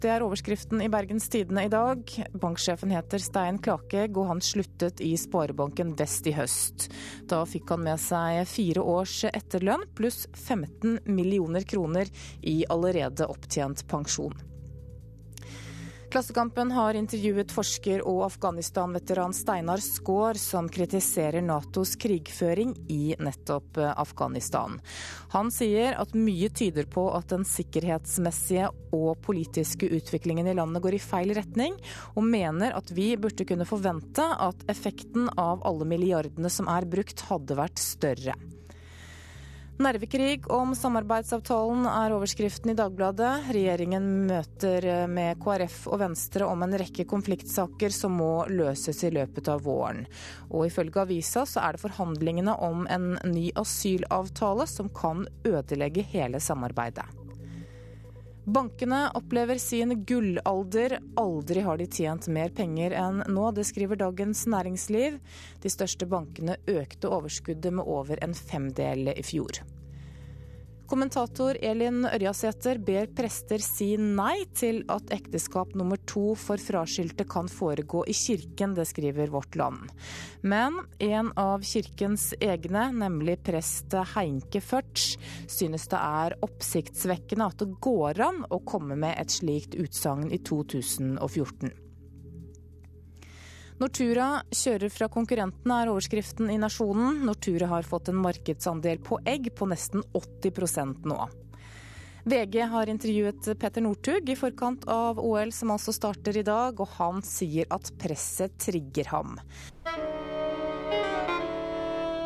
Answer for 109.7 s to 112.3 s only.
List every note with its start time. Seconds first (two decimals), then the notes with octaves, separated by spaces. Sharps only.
109.85 E4
109.96 D3 F#3 D#4
110.90 G#4
111.02 G4
111.15 F#4
111.27 F4
111.39 E4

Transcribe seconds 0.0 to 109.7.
Det er overskriften i Bergens Tidende i dag. Banksjefen heter Stein Klakegg, og han sluttet i Sparebanken Vest i høst. Da fikk han med seg fire års etterlønn pluss 15 millioner kroner i allerede opptjent pensjon. Klassekampen har intervjuet forsker og Afghanistan-veteran Steinar Skaar, som kritiserer Natos krigføring i nettopp Afghanistan. Han sier at mye tyder på at den sikkerhetsmessige og politiske utviklingen i landet går i feil retning, og mener at vi burde kunne forvente at effekten av alle milliardene som er brukt, hadde vært større. Nervekrig om samarbeidsavtalen er overskriften i Dagbladet. Regjeringen møter med KrF og Venstre om en rekke konfliktsaker som må løses i løpet av våren. Og ifølge avisa så er det forhandlingene om en ny asylavtale som kan ødelegge hele samarbeidet. Bankene opplever sin gullalder. Aldri har de tjent mer penger enn nå, det skriver Dagens Næringsliv. De største bankene økte overskuddet med over en femdel i fjor. Kommentator Elin Ørjasæter ber prester si nei til at ekteskap nummer to for fraskilte kan foregå i kirken, det skriver Vårt Land. Men en av kirkens egne, nemlig prest Heinke Førts, synes det er oppsiktsvekkende at det går an å komme med et slikt utsagn i 2014. Nortura kjører fra konkurrentene, er overskriften i Nasjonen. Nortura har fått en markedsandel på egg på nesten 80% nå. VG har intervjuet Petter Northug i forkant av OL, som altså starter i dag, og han sier at presset trigger ham.